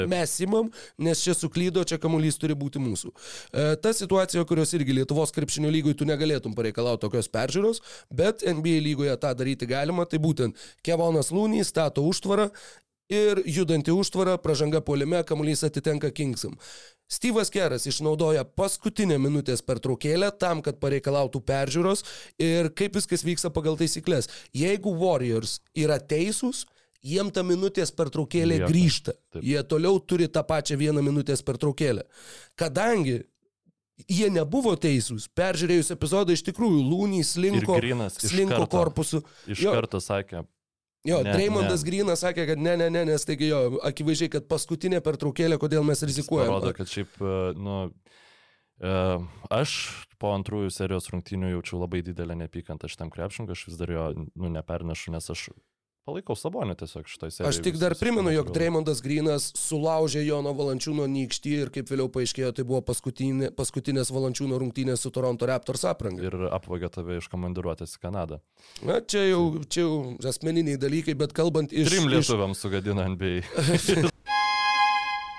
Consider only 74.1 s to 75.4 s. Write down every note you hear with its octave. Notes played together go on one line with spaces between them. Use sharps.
G#5 C6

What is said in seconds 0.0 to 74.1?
Taip. mes imam, nes čia suklydo, čia kamuolys turi būti mūsų. E, ta situacija, kurios irgi Lietuvos krepšinio lygoje tu negalėtum pareikalauti tokios peržiūros, bet NBA lygoje tą daryti galima, tai būtent Kevonas Lūnys stato užtvarą ir judanti užtvara, pražanga polime, kamuolys atitenka Kingsam. Steve'as Keras išnaudoja paskutinę minutės pertraukėlę tam, kad pareikalautų peržiūros ir kaip viskas vyksta pagal taisyklės. Jeigu Warriors yra teisūs, jiem ta minutės pertraukėlė Lieka. grįžta. Taip. Jie toliau turi tą pačią vieną minutės pertraukėlę. Kadangi jie nebuvo teisūs, peržiūrėjus epizodą iš tikrųjų Lūnys slinko, slinko korpusu. Iš Jo, karto sakė, Jo, Ne, Dreymondas ne. Grinas sakė, kad ne, ne, ne, nes taigi jo, akivaizdžiai, kad paskutinė pertraukėlė, kodėl mes rizikuojame. Parodo, kad šiaip, e, nu, e, aš po antrųjų serijos rungtynių jaučiu labai didelę neapykantą šitam krepšininkui, aš vis dar jo, nu, nepernešu, nes aš palaikau Sabonį tiesiog šitoj serijai. Aš tik dar primenu, jog Dreymondas Grinas sulaužė Jono Valančiūno nykštį ir kaip vėliau paaiškėjo, tai buvo paskutinė, paskutinės Valančiūno rungtynės su Toronto Raptors apranga. Ir apvagė tave iš komandiruotės į Kanadą. Na, čia jau, čia jau asmeniniai dalykai, bet kalbant iš... Trim iš lietuviams sugadino NBA